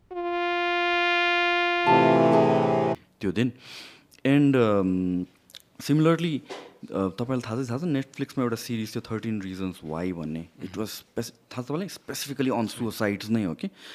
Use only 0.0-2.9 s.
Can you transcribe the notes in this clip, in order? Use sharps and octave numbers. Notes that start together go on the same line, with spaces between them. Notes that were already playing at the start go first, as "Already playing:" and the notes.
F4
A2 C3 E3 G4 A5
D4 G4 G#4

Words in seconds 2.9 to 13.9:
त्यो दिन। एन्ड सिमिलरली तपाईँलाई थाहा छ थाहा छ नेटफ्लिक्समा एउटा सिरिज थियो थर्टिन रिजन्स वाइ भन्ने। इट वाज स्पेस थाहा छ तपाईँलाई? स्पेसिफिकली अन सुसाइड्स नै हो कि?